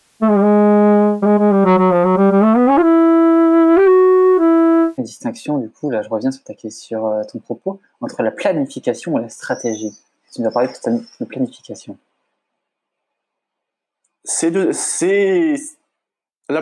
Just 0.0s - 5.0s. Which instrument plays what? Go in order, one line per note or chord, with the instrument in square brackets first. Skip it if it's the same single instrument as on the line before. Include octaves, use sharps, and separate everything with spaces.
[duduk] A3
G#3
G3
G#3
G3
G#3
G#3
G3
F#3
F#3
F3
F#3
G3
G3
A3
B3
C#4
F4
E4
G4
F#4
E4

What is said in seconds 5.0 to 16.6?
une distinction, du coup, là je reviens sur, ta, sur euh, ton propos, entre la planification et la stratégie? Tu nous as parlé tout de planification. C'est de, c'est la